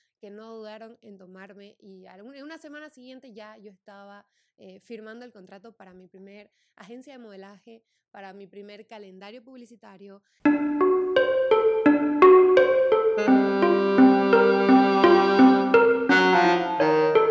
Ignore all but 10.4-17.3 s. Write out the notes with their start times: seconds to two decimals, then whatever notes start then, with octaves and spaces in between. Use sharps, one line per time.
10.45 D4
10.81 F#4
11.16 C5
11.51 A4
11.86 D4
12.22 F#4
12.57 C5
12.92 A4
13.17 G#3
13.28 G3 C4
13.62 F4
13.98 C4
14.33 A#4
14.69 C4
15.04 F4
15.39 C4
15.74 A#4
16.09 F#3 C#4
16.34 F3
16.44 E4
16.80 D#3 C#5
17.15 A4